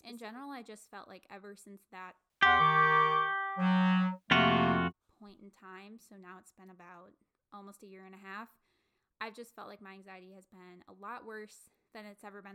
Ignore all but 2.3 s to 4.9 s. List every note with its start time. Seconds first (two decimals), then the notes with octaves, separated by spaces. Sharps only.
2.43 E2 G4 F#5 C6
2.59 D#3 C#6 D6
3.58 F#3
4.31 F2 C3 A3 A#3 F4 F#4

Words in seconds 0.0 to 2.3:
In general, I just felt like ever since that